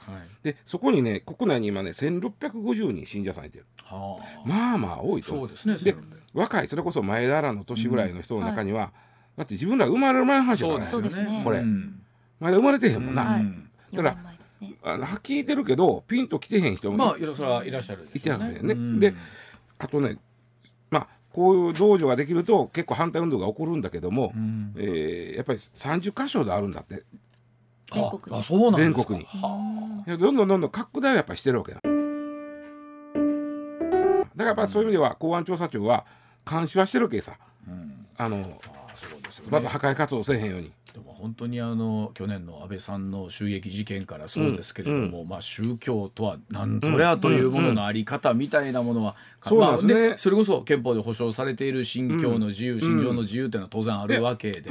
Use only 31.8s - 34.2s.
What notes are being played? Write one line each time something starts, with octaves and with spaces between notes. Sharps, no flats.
D4
D4
E4
F#4
G4